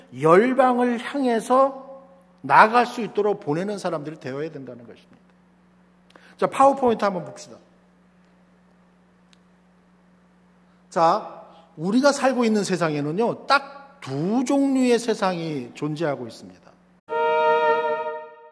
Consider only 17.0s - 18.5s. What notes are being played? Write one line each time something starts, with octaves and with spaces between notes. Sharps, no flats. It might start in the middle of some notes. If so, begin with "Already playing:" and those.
A#4 D#5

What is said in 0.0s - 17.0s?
열방을 향해서 나갈 수 있도록 보내는 사람들이 되어야 된다는 것입니다. 자, 파워포인트 한번 봅시다. 자, 우리가 살고 있는 세상에는요, 딱 두 종류의 세상이 존재하고 있습니다.